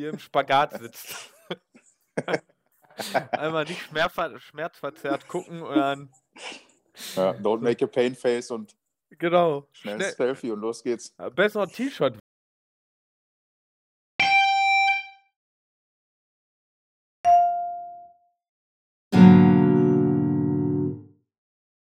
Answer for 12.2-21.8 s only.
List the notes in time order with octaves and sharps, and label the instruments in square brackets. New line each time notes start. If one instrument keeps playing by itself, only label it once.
[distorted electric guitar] G5
[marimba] F5
[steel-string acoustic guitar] G#2 B2 D3 F#3 A#3